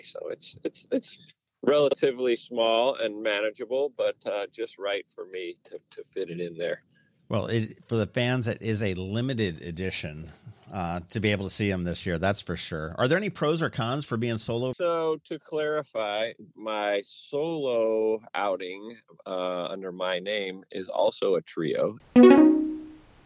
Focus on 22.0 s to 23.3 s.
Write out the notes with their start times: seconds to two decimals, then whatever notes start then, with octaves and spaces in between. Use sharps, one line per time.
22.16 B3
22.23 F#4
22.30 C#4
22.38 D#4